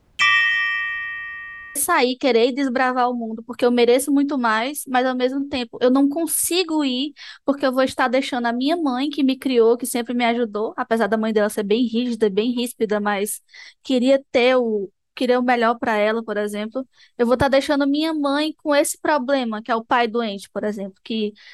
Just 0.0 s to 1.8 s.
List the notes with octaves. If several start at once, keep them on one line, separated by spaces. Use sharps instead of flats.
D6 A#6 B6 D7 E7 G7